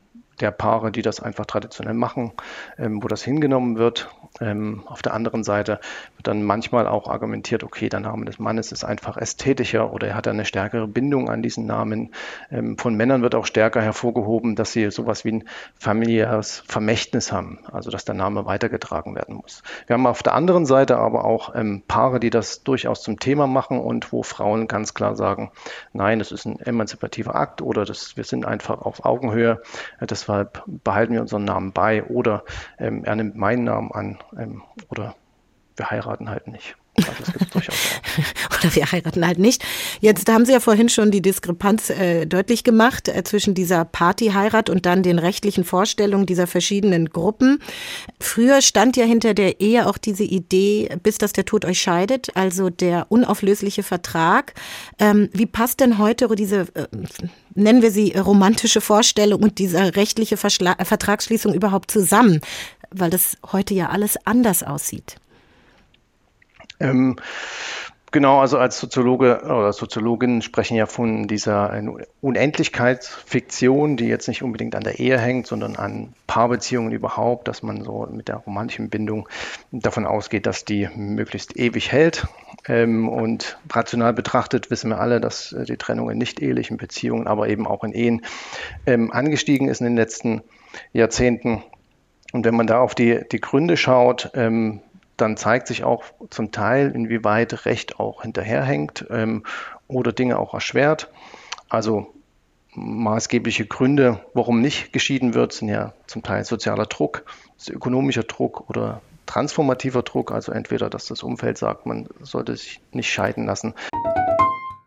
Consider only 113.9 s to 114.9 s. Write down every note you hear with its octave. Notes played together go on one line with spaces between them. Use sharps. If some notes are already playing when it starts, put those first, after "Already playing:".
A#5
E5
F#5
E5
C6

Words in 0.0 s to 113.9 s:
der Paare, die das einfach traditionell machen, ähm, wo das hingenommen wird. Ähm, auf der anderen Seite wird dann manchmal auch argumentiert, okay, der Name des Mannes ist einfach ästhetischer oder er hat eine stärkere Bindung an diesen Namen. Ähm, von Männern wird auch stärker hervorgehoben, dass sie sowas wie ein familiäres Vermächtnis haben, also dass der Name weitergetragen werden muss. Wir haben auf der anderen Seite aber auch ähm, Paare, die das durchaus zum Thema machen und wo Frauen ganz klar sagen, nein, das ist ein emanzipativer Akt oder das, wir sind einfach auf Augenhöhe. Das deshalb behalten wir unseren Namen bei oder ähm, er nimmt meinen Namen an ähm, oder wir heiraten halt nicht. Also. Oder wir heiraten halt nicht. Jetzt haben Sie ja vorhin schon die Diskrepanz äh, deutlich gemacht äh, zwischen dieser Partyheirat und dann den rechtlichen Vorstellungen dieser verschiedenen Gruppen. Früher stand ja hinter der Ehe auch diese Idee, bis dass der Tod euch scheidet, also der unauflösliche Vertrag. Ähm, wie passt denn heute diese, äh, nennen wir sie romantische Vorstellung und diese rechtliche Verschla Vertragsschließung überhaupt zusammen? Weil das heute ja alles anders aussieht. Ähm, Genau, also als Soziologe oder Soziologin sprechen ja von dieser Unendlichkeitsfiktion, die jetzt nicht unbedingt an der Ehe hängt, sondern an Paarbeziehungen überhaupt, dass man so mit der romantischen Bindung davon ausgeht, dass die möglichst ewig hält. Ähm, und rational betrachtet wissen wir alle, dass die Trennung in nicht ehelichen Beziehungen, aber eben auch in Ehen ähm, angestiegen ist in den letzten Jahrzehnten. Und wenn man da auf die, die Gründe schaut, ähm, dann zeigt sich auch zum Teil, inwieweit Recht auch hinterherhängt ähm, oder Dinge auch erschwert. Also maßgebliche Gründe, warum nicht geschieden wird, sind ja zum Teil sozialer Druck, ökonomischer Druck oder transformativer Druck, also entweder, dass das Umfeld sagt, man sollte sich nicht scheiden lassen,